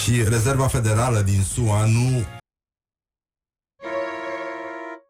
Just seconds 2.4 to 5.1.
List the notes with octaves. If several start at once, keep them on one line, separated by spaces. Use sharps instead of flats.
E4 F4 A#4 C#5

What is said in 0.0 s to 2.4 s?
Și Rezerva Federală din SUA nu